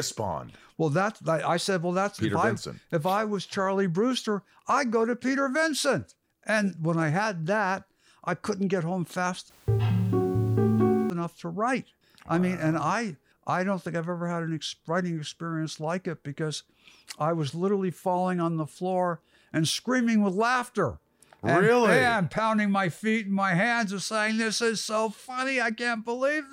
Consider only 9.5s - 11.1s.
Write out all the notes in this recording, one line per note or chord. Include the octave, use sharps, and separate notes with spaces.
A2 G4
F#3
C#4 F#4
A2
A3 G4
C#4 F#4